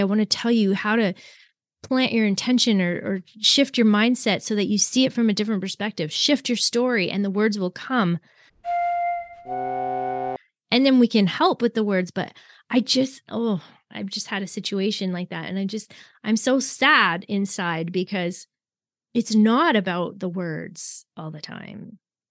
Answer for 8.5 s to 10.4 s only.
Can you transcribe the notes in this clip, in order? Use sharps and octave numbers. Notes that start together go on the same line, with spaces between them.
F5
C3 F#5